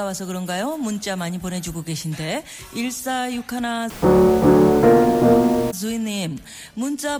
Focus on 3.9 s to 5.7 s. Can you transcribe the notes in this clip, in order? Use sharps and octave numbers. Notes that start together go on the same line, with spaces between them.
D2 D3 F#3
D2 D3 F#3
B2 A#3 F4 A#4
B2 A#3 F4 A#4